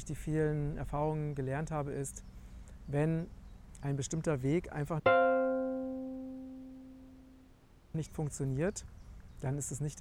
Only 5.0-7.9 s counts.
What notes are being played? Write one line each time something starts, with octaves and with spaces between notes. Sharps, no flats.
C4 F5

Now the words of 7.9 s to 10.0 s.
nicht funktioniert, dann ist es nicht